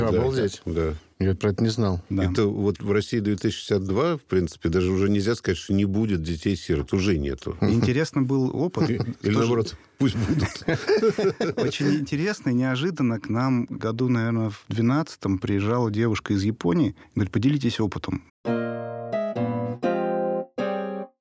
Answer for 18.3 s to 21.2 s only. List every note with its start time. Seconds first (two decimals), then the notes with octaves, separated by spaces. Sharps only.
18.45 A#2 A#3 F4 D#5
19.12 G#3 E5
19.35 G2 A#2 B3
19.83 F3 G#3 C4 F4 G4
20.58 G3 C4 G#4 C#5 D5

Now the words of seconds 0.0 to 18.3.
Да, да. обалдеть. Да. Я про это не знал. Да. Это вот в России 2062, в принципе, даже уже нельзя сказать, что не будет детей-сирот. Уже нету. Интересно был опыт. Или наоборот, пусть будут. Очень интересно и неожиданно к нам году, наверное, в 12-м приезжала девушка из Японии. Говорит, поделитесь опытом.